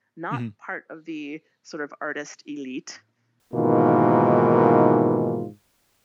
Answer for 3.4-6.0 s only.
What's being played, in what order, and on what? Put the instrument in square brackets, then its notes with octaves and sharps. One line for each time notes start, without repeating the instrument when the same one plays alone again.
[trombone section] G#2 B2 D#3 E3 A#3 F4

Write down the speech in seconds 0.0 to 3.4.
not Mhm. part of the sort of artist elite.